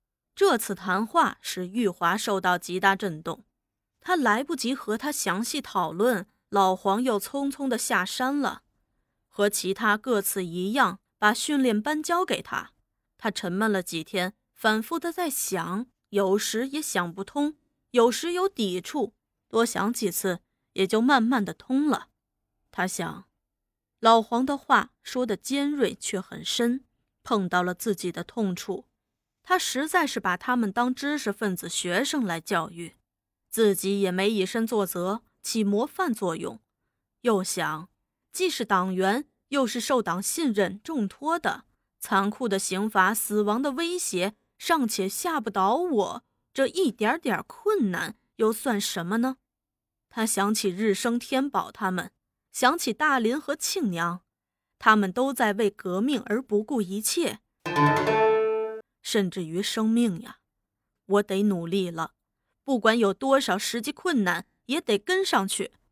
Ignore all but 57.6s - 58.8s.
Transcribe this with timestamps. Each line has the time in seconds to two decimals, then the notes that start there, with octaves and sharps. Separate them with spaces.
57.66 F3
57.76 D3
57.86 G#2
57.96 F#3
58.07 A3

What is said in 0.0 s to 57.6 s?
这次谈话使玉华受到极大震动，他来不及和他详细讨论，老黄又匆匆地下山了，和其他各次一样。把训练班交给他，他沉闷了几天，反复的在想，有时也想不通，有时有抵触，多想几次，也就慢慢的通了。他想，老黄的话说的尖锐却很深，碰到了自己的痛处。他实在是把他们当知识分子学生来教育，自己也没以身作则，起模范作用。又想，既是党员。又是受党信任重托的，残酷的刑罚、死亡的威胁尚且吓不倒我，这一点点困难又算什么呢？他想起日升天宝他们，想起大林和庆娘，他们都在为革命而不顾一切，